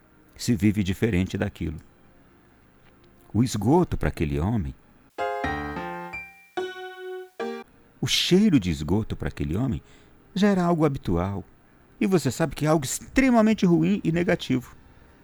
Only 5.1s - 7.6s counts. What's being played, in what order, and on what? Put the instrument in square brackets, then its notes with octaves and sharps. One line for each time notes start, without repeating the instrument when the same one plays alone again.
[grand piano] G#4 C5 F5
[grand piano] D2 A#6 [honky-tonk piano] G5
[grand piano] F3
D7
[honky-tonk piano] F#4
A#3 G4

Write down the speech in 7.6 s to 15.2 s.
o cheiro de esgoto para aquele homem, já era algo habitual. E você sabe que é algo extremamente ruim e negativo.